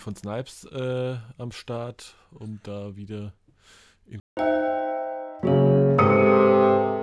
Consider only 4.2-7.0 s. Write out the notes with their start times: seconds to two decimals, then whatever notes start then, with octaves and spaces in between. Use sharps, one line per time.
4.37 D#4 C5 E5 G5
5.43 C#3 F#3 A#3 G#4 C#5
5.98 G#2 C3 A4 B4 D#6 C#7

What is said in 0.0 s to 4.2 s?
von Snipes äh, am Start, um da wieder in